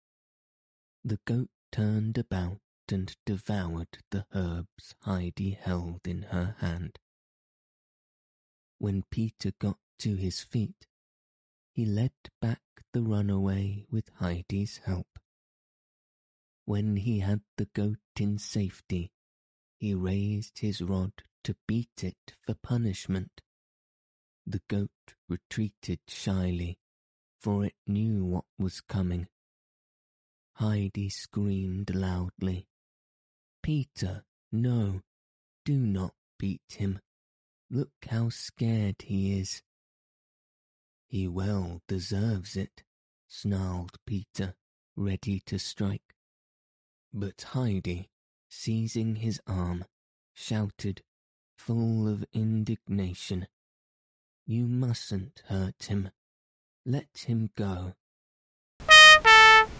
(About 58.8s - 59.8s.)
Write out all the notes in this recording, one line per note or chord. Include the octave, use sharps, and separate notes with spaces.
D#5
A4